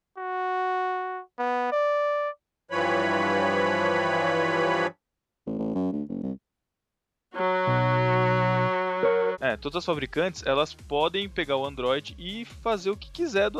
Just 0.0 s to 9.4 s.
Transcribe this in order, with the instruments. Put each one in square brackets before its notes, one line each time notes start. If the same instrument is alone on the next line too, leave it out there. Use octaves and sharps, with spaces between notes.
[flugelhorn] F#4
B3
D5
[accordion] G2 E3 F3 B4 C#5 B5
[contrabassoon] A1
A1
F#2
D2
F#1
C2
[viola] F#3 F#4
[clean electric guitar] B1
A#4 C#5